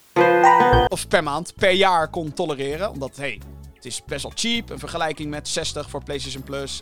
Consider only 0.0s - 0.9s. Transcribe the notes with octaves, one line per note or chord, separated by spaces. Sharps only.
F3 B4 C5
G5 A#5 B5
B3
A#1 G6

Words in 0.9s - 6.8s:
Of per maand. Per jaar kon tolereren. Omdat, hey, het is best wel cheap. Een vergelijking met 60 voor PlayStation Plus.